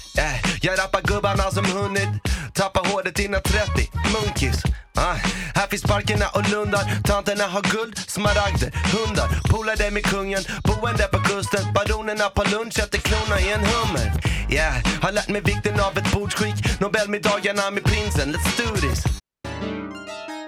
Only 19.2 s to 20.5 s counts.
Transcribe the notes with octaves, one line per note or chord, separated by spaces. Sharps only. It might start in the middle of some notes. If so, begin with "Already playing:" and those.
D#2 A2 C#4 D4 A5 B5
G3 A3 D4 D#4
C6 F6
D#5 E5 A5 F6
D#4 G#5 A#6